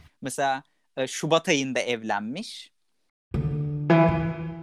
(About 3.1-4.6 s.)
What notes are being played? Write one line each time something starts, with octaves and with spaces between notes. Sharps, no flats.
D3
E3
E3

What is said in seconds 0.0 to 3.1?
Mesela e, Şubat ayında evlenmiş